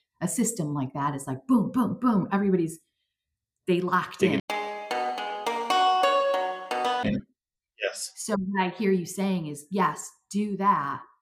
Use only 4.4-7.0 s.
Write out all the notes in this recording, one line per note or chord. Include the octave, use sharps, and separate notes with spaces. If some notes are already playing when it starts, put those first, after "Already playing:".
G#3
B2
G#3
A#3
F#4
C#5
F#3
B2
B3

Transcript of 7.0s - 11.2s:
in. Yes. So what I hear you saying is yes, do that